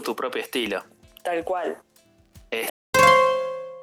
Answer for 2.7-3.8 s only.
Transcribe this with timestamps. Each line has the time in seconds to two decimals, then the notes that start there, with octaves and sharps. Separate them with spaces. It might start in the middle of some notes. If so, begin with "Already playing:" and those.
2.94 C5
2.99 C#5
3.03 F5
3.07 C6